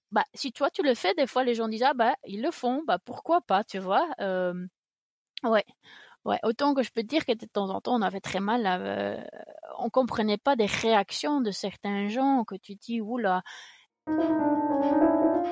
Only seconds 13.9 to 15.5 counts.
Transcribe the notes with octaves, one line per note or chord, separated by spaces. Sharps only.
D#4
E4
D#4
D4
D4
C#4
D4
D#4
E4
E4
F4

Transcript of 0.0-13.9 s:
Bah, si toi tu le fais, des fois les gens disent ah bah ils le font, bah pourquoi pas, tu vois. Euh, ouais, Ouais, autant que je peux dire que de temps en temps on avait très mal, euh, on comprenait pas des réactions de certains gens que tu dis oula,